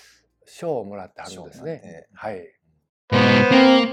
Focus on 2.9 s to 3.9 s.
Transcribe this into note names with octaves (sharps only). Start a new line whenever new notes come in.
G#2 B2 B3 C5
A#3 C4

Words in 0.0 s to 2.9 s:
賞をもらってはるんですね。はい。